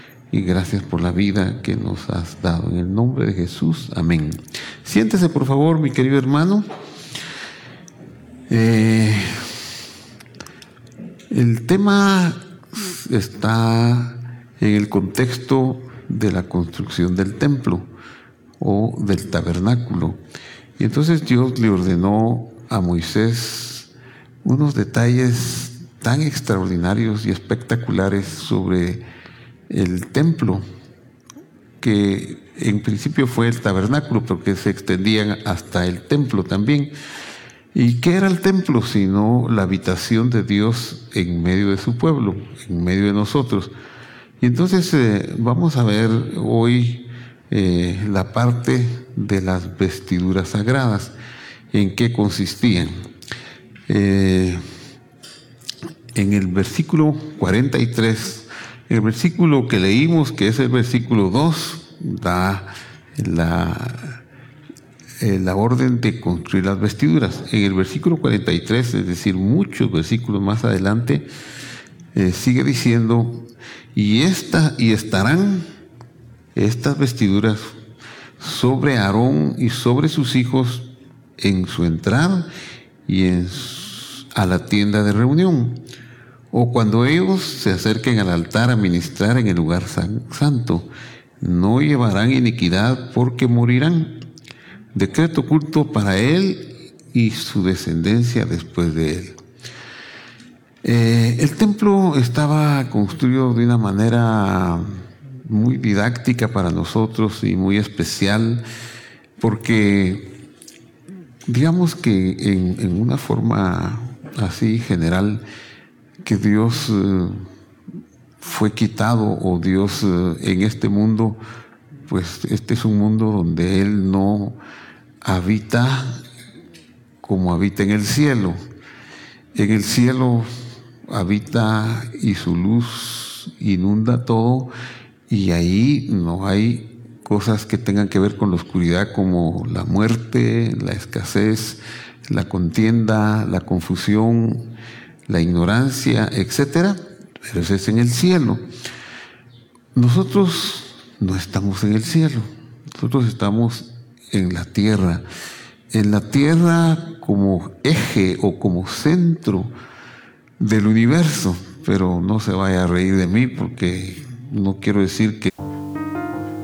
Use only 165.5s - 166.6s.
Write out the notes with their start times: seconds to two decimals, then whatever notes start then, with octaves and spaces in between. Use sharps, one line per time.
165.58 G2 D3
165.95 D#4
166.15 F4
166.33 G#2 D#3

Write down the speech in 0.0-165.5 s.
y gracias por la vida que nos has dado. En el nombre de Jesús, amén. Siéntese por favor, mi querido hermano. Eh, el tema está en el contexto de la construcción del templo o del tabernáculo. Y entonces Dios le ordenó a Moisés unos detalles tan extraordinarios y espectaculares sobre el templo, que en principio fue el tabernáculo, porque se extendían hasta el templo también. ¿Y qué era el templo sino la habitación de Dios en medio de su pueblo, en medio de nosotros? Y entonces eh, vamos a ver hoy eh, la parte de las vestiduras sagradas, en qué consistían. Eh, en el versículo 43 el versículo que leímos, que es el versículo 2, da la, eh, la orden de construir las vestiduras. En el versículo 43, es decir, muchos versículos más adelante, eh, sigue diciendo, y, esta, y estarán estas vestiduras sobre Aarón y sobre sus hijos en su entrada y en, a la tienda de reunión o cuando ellos se acerquen al altar a ministrar en el lugar santo, no llevarán iniquidad porque morirán. Decreto oculto para él y su descendencia después de él. Eh, el templo estaba construido de una manera muy didáctica para nosotros y muy especial porque digamos que en, en una forma así general, que Dios eh, fue quitado o Dios eh, en este mundo, pues este es un mundo donde Él no habita como habita en el cielo. En el cielo habita y su luz inunda todo y ahí no hay cosas que tengan que ver con la oscuridad como la muerte, la escasez, la contienda, la confusión, la ignorancia, etcétera, pero eso es en el cielo. Nosotros no estamos en el cielo, nosotros estamos en la tierra. En la tierra como eje o como centro del universo, pero no se vaya a reír de mí porque no quiero decir que